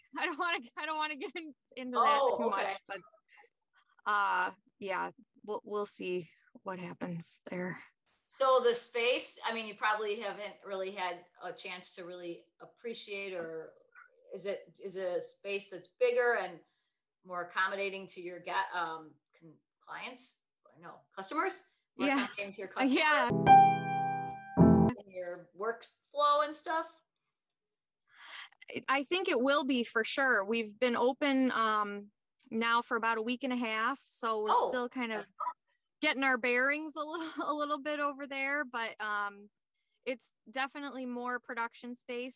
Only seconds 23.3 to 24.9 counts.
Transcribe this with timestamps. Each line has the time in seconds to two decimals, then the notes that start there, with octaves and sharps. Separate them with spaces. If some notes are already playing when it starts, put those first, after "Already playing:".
Already playing: C3 E3 G#3
23.47 G5
24.57 F2 C3 E3 A3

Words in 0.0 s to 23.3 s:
I don't want to I don't want to get in, into oh, that too okay. much. But uh, yeah, we'll we'll see what happens there. So the space, I mean, you probably haven't really had a chance to really appreciate, or is it is it a space that's bigger and more accommodating to your um, clients? No, customers. yeah. into your customers yeah.